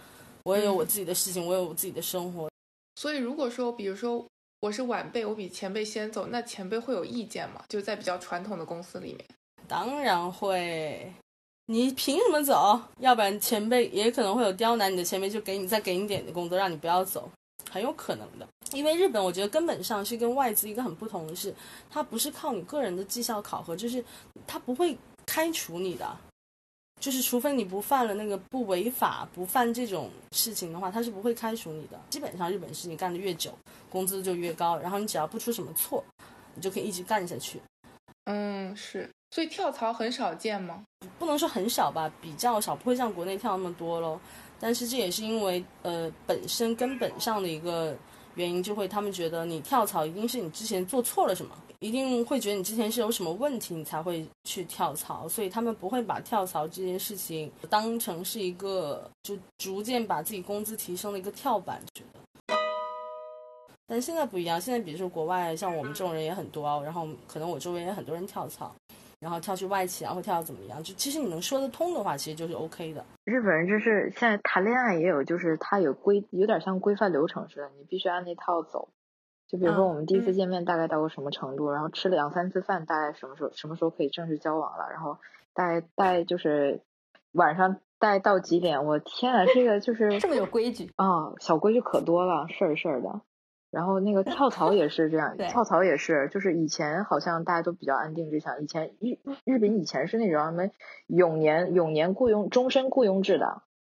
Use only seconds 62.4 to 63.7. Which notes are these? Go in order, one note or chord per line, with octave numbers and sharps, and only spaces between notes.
B4 D#5 B5 D#6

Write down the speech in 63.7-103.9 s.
但现在不一样，现在比如说国外像我们这种人也很多，然后可能我周围也很多人跳槽。然后跳去外企，然后跳到怎么样？就其实你能说得通的话，其实就是 OK 的。日本人就是现在谈恋爱也有，就是他有规，有点像规范流程似的，你必须按那套走。就比如说我们第一次见面大概到个什么程度，然后吃两三次饭，大概什么时候什么时候可以正式交往了？然后大概大概就是晚上大概到几点？我天啊，这个就是这么有规矩啊！小规矩可多了，事儿事儿的。然后那个跳槽也是这样， 跳槽也是，就是以前好像大家都比较安定志向，以前日日本以前是那种什么永年永年雇佣、终身雇佣制的，